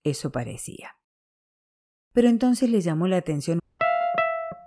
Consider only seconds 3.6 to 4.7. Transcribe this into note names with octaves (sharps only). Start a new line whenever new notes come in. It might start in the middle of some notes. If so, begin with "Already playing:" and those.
E5 F5
E5